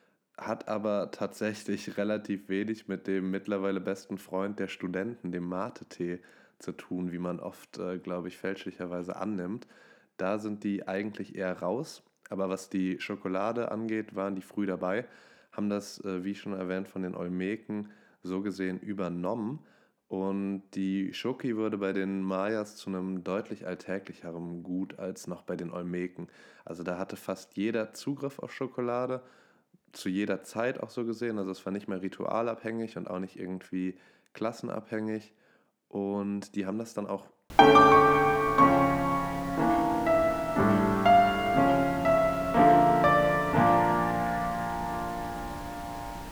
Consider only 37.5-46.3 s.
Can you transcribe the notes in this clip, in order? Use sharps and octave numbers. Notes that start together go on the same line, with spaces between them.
D3 A3 C#4 G5
D6
C#6
C#3 F3 C#4 C#6
E3 A#3 D4
E5
A2 G3 D4
F5
C#3 F3 C#4
E5
D3 F3 A#3
D5
A#2 F3 A#3 D4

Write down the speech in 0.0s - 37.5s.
hat aber tatsächlich relativ wenig mit dem mittlerweile besten Freund der Studenten, dem Mate-Tee, zu tun, wie man oft, äh, glaube ich, fälschlicherweise annimmt. Da sind die eigentlich eher raus. Aber was die Schokolade angeht, waren die früh dabei, haben das, äh, wie schon erwähnt, von den Olmeken so gesehen übernommen. Und die Schoki wurde bei den Mayas zu einem deutlich alltäglicheren Gut als noch bei den Olmeken. Also da hatte fast jeder Zugriff auf Schokolade, zu jeder Zeit auch so gesehen. Also es war nicht mehr ritualabhängig und auch nicht irgendwie klassenabhängig. Und die haben das dann auch